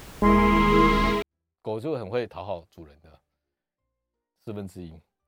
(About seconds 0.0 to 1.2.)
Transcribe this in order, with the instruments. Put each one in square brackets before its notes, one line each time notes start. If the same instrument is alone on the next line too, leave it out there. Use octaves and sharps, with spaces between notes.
[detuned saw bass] D#1 [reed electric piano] G#3 [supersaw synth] E4 G#4 A#4 [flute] C6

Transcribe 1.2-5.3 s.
狗就很会讨好主人的四分之一，